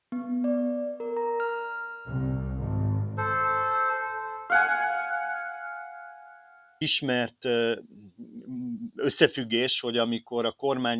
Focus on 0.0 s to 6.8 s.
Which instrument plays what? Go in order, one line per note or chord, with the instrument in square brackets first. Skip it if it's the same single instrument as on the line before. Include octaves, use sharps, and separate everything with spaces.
[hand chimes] B3
D5
A#4
A#5
F6
[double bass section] C2
G#1
[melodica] A4 C5
[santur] F5 F#5 G#5